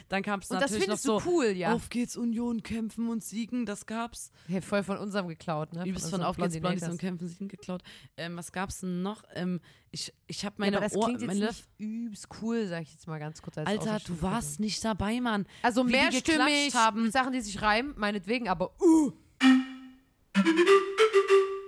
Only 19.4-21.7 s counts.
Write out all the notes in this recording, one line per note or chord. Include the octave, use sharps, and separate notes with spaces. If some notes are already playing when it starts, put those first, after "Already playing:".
C4
G3
E4
F4
G4
A4
G4
G4